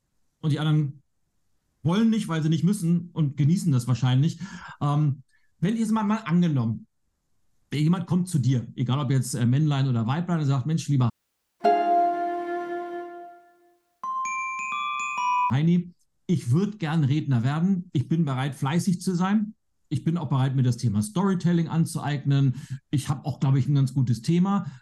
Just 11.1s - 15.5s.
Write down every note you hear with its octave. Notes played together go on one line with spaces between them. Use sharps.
D#4 F4 G#4 F5
C6
D7
D#7
D6
D#7
B5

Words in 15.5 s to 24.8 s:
Heini, ich würde gern Redner werden, ich bin bereit, fleißig zu sein, ich bin auch bereit, mir das Thema Storytelling anzueignen, ich habe auch, glaube ich, ein ganz gutes Thema.